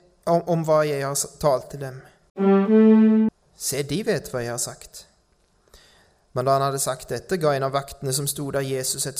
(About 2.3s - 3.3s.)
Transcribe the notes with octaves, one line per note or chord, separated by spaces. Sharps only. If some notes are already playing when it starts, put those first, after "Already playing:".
G3
A3